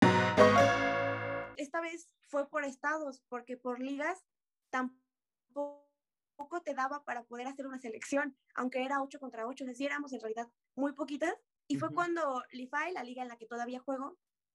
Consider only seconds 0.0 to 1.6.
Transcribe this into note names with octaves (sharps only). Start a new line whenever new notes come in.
G#2 B2 F#3
G#1 G#3 B3 B4 D#5 C#6
A1 C#5 F5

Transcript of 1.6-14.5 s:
Esta vez fue por estados, porque por ligas tampoco te daba para poder hacer una selección, aunque era 8 contra 8, es decir, éramos en realidad muy poquitas. Y fue cuando LIFAI, la liga en la que todavía juego,